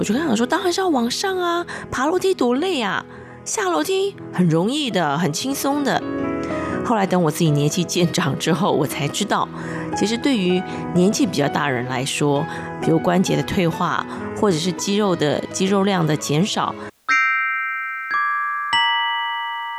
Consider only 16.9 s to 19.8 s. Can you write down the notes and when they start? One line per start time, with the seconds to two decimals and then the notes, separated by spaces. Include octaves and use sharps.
17.09 E6 G6 A#6 C7 D7 F7
18.11 D6 G#6
18.73 A#5 B6 F#7